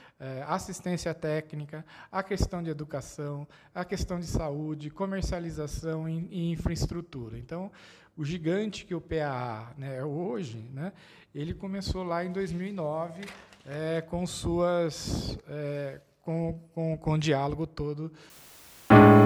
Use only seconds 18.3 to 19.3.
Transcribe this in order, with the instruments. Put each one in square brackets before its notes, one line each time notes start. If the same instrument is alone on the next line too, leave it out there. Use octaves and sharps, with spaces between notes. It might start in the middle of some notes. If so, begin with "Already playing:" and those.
[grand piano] A2 G#3 D4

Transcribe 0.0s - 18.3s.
é, assistência técnica, a questão de educação, a questão de saúde, comercialização e, e infraestrutura. Então, o gigante que o PAA né, é hoje, né, ele começou lá em 2009 é, com suas com, com, com o diálogo todo